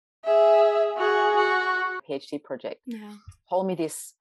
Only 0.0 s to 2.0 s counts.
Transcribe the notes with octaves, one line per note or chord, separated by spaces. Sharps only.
G#4 E5
F#4 G#4
F#4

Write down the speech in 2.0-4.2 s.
PhD project, yeah. told me this